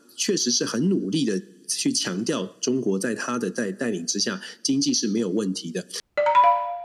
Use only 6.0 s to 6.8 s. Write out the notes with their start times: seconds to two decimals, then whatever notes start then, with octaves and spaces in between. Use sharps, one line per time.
6.18 D5
6.26 A#5
6.35 B5
6.44 F5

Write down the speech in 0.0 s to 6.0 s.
确实是很努力的去强调，中国在他的带带领之下，经济是没有问题的。